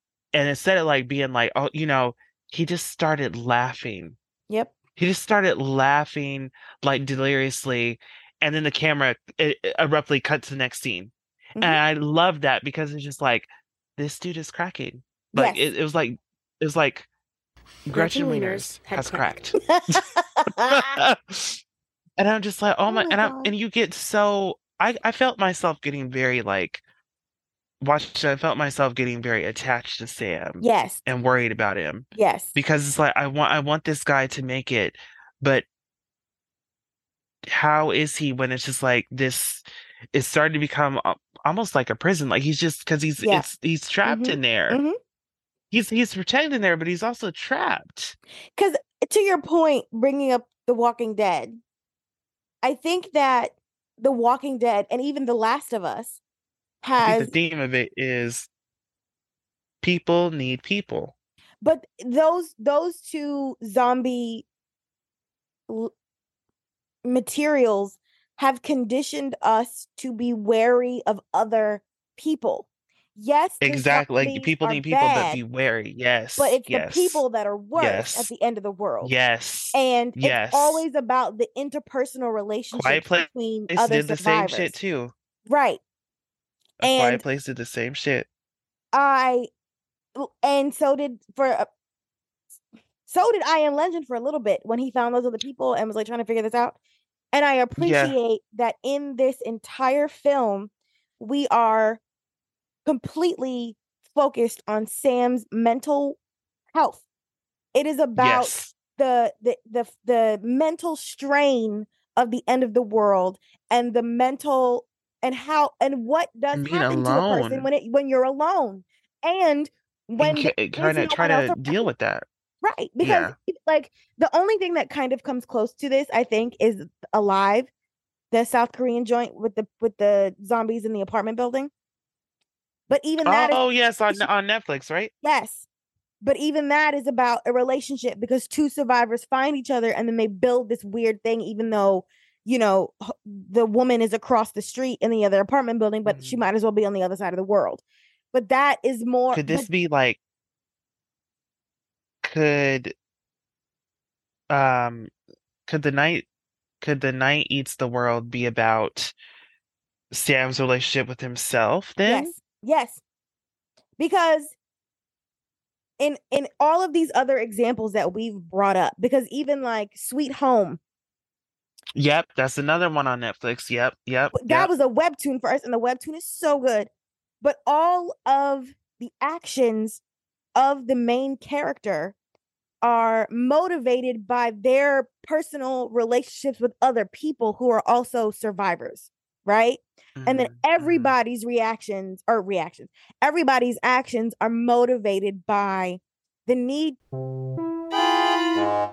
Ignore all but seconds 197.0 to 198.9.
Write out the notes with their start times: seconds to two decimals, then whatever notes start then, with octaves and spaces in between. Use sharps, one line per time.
197.12 C3
197.57 E4
197.93 F4 G#4 G5 B5
198.56 G#2 G#3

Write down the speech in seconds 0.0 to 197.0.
And instead of like being like, oh, you know, he just started laughing Yep. he just started laughing like deliriously and then the camera it, it abruptly cut to the next scene Mhm. and i love that because it's just like this dude is cracking like Yes. it, it was like it was like gretchen Wieners has cracked. cracked and i'm just like oh my Oh my and I'm, and you get so i i felt myself getting very like watched, i felt myself getting very attached to sam yes. and worried about him Yes. because it's like I want I want this guy to make it, but how is he when it's just like this? It's starting to become almost like a prison. Like he's just because he's Yeah. it's he's trapped Mhm, in there. mhm. He's he's protected in there, but he's also trapped. Because to your point, bringing up The Walking Dead, I think that The Walking Dead and even The Last of Us has, the theme of it is people need people. but those those two zombie l- materials have conditioned us to be wary of other people. Yes, Exactly, like people need people, but bad, be wary. Yes, but it's yes, the people that are worse Yes. at the end of the world. Yes, And Yes. it's always about the interpersonal relationship Quiet Place between Place other did the same survivors. shit too. Right. A Quiet Place did the same shit. I and so did for so did I Am Legend for a little bit when he found those other people and was like trying to figure this out. And I appreciate that in this entire film, we are completely focused on Sam's mental health. It is about yes, the the the the mental strain of the end of the world and the mental and how and what does being happen to a person when it when you're alone and when and trying is to try to around. deal with that. right because Yeah. like the only thing that kind of comes close to this i think is alive the south korean joint with the with the zombies in the apartment building but even that. Oh yes, on on Netflix, right? Yes. But even that is about a relationship because two survivors find each other and then they build this weird thing, even though, you know, the woman is across the street in the other apartment building, but she Mhm. might as well be on the other side of the world. But that is more. Could this but- be like could um could the night could the night eats the world be about Sam's relationship with himself then? Yes. Yes. Because in in all of these other examples that we've brought up, because even like Sweet Home, Yep, that's another one on Netflix. Yep, yep. That yep. was a webtoon first, and the webtoon is so good. But all of the actions of the main character are motivated by their personal relationships with other people who are also survivors, right? And then Mhm, mhm. everybody's reactions or reactions, everybody's actions are motivated by the need